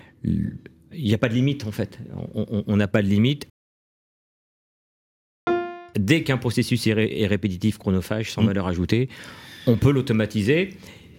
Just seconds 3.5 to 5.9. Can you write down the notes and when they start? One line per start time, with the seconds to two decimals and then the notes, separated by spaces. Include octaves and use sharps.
5.47 F4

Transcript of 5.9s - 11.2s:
Dès qu'un processus est, ré, est, répétitif, chronophage, sans mmh. valeur ajoutée, on peut l'automatiser.